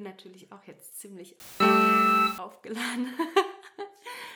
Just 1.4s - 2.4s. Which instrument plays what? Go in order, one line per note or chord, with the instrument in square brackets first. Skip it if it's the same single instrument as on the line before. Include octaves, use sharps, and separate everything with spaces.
[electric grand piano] G3 A3 G4 [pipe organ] E6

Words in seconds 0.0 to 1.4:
natürlich auch jetzt ziemlich